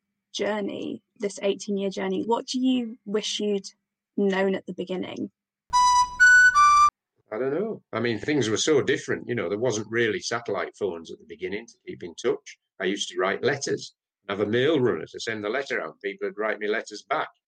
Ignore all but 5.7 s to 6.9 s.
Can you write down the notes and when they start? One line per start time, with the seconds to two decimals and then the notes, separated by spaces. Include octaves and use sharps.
5.73 B5
6.19 F#6
6.54 D6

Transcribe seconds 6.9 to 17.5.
I don't know. I mean, things were so different. You know, there wasn't really satellite phones at the beginning to keep in touch. I used to write letters, have a mail runner to send the letter out. People would write me letters back.